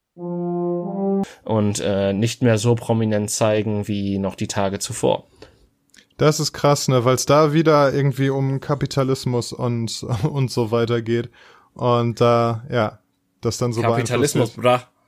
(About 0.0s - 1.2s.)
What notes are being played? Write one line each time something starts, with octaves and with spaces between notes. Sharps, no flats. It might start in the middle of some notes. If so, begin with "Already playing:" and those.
F3
G3